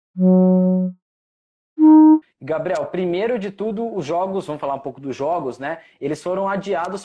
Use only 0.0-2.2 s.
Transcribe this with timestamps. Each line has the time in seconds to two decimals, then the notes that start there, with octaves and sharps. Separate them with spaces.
0.16 F#3
1.79 D#4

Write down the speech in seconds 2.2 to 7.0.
Gabriel, primeiro de tudo, os jogos, vamos falar um pouco dos jogos, né? Eles foram adiados